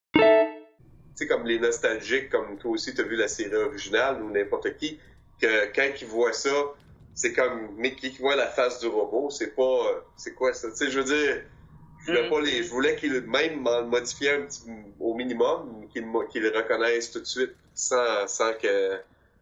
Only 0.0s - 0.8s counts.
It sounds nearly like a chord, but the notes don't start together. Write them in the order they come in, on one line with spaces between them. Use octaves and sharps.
D#4 A4 E5